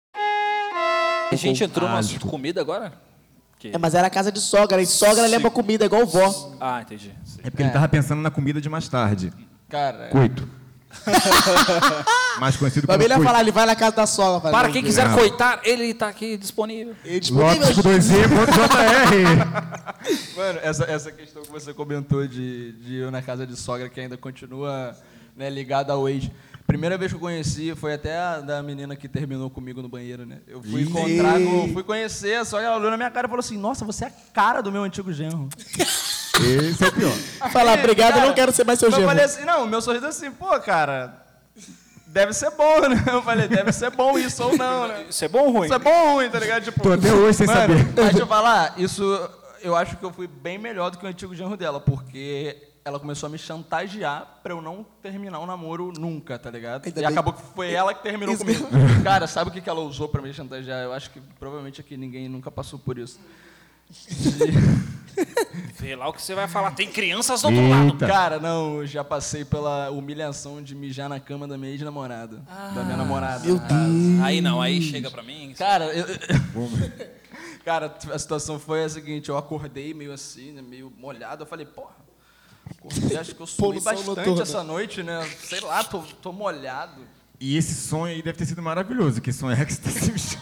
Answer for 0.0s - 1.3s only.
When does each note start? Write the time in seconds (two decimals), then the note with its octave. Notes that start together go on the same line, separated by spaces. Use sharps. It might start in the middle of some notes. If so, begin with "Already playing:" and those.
0.16 G#4
0.74 F4 E5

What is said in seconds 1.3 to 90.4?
a gente entrou no assunto comida agora? Que- É, mas era casa de sogra. E sogra Sim. lembra comida, igual vó. Ah, entendi. Sim. É porque ele tava pensando na comida de mais tarde. Cara, Coito. mais conhecido Mas como ele ia falar, ele vai na casa da sogra. Para "Não, quem não, quiser Não. coitar, ele tá aqui disponível. ele disponível." Lopes com 2Z.jr. Mano, essa, essa questão que você comentou de, de eu na casa de sogra que ainda continua né, ligada ao ex. Primeira vez que eu conheci foi até a da menina que terminou comigo no banheiro, né? Eu fui encontrar, fui conhecer, a sogra ela olhou na minha cara e falou assim: Nossa, você é a cara do meu antigo genro. Esse é o pior. Falar, obrigado, eu não quero ser mais seu Eu genro. falei assim: Não, meu sorriso é assim, pô, cara. Deve ser bom, né? Eu falei, deve ser bom isso ou não, né? Isso é bom ou ruim? Isso é bom ou ruim, tá ligado? Tipo, Tô até hoje sem mano, saber. Mas deixa eu falar, isso eu acho que eu fui bem melhor do que o antigo genro dela, porque ela começou a me chantagear pra eu não terminar o namoro nunca, tá ligado? Ainda e bem. acabou que foi ela que terminou Isso comigo. Cara, sabe o que que ela usou pra me chantagear? Eu acho que provavelmente aqui ninguém nunca passou por isso. Vê lá o que você vai falar. Tem crianças do outro lado. Eita. Cara, não, eu já passei pela humilhação de mijar na cama da minha ex-namorada. da minha namorada. Meu. Deus. Aí não, aí chega pra mim. Cara, eu... Cara, a situação foi a seguinte, eu acordei meio assim, né, meio molhado, eu falei, porra, acordei, acho que eu suei Poluição bastante noturna. essa noite, né? Sei lá, tô, tô molhado. E esse sonho aí deve ter sido maravilhoso, que sonho é que você tá se